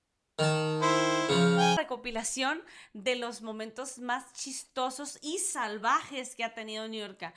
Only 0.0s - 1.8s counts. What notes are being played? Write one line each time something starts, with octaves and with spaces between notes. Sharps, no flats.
D#3 A5
E4 C5
C#3 F3
G5 G#5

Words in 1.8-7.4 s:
recopilación de los momentos más chistosos y salvajes que ha tenido Niurka.